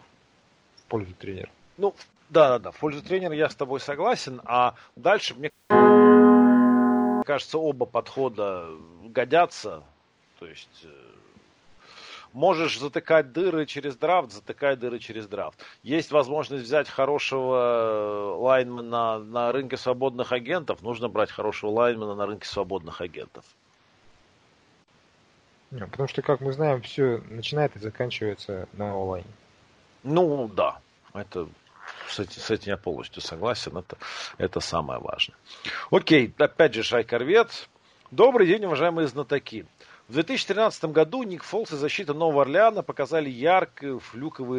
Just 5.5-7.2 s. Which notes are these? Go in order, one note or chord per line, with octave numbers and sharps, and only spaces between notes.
B2 G#3